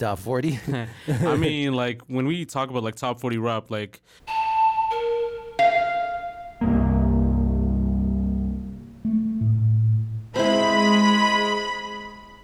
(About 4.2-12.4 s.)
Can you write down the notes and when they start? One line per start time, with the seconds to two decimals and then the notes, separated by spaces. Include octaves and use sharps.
4.28 A5
4.90 A#4
5.59 F5
6.61 C2 G2 A#3
9.05 A3
9.41 A2
10.36 G#3 C4 E4 B5